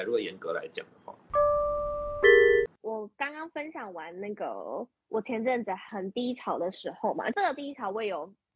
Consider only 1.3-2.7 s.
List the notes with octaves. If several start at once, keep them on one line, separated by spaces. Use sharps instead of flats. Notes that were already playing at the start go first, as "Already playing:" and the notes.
D5 D6
G4 G#4 A#4 A6 B6 G7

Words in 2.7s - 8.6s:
我刚刚分享完那个我前阵子很低潮的时候嘛，这个低潮我也有